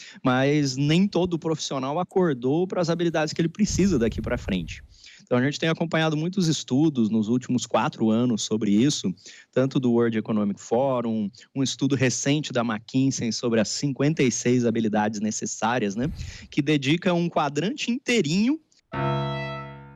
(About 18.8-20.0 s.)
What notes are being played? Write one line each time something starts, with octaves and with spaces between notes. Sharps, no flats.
C#2 E5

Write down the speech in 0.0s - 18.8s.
mas nem todo profissional acordou para as habilidades que ele precisa daqui para frente. Então, a gente tem acompanhado muitos estudos nos últimos quatro anos sobre isso, tanto do World Economic Forum, um estudo recente da McKinsey sobre as 56 habilidades necessárias, né, que dedica um quadrante inteirinho